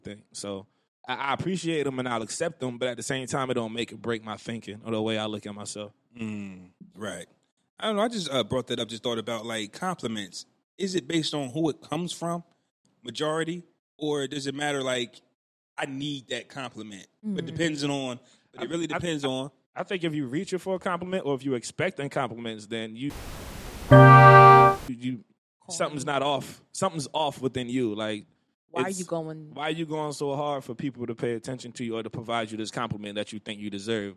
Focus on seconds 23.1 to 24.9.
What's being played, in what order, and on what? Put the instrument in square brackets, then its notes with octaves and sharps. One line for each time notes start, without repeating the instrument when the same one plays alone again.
[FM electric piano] C3 D5 G6 [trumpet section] A#3 G4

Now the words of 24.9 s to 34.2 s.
you something's not off. Something's off within you. Like Why are you going? Why are you going so hard for people to pay attention to you or to provide you this compliment that you think you deserve?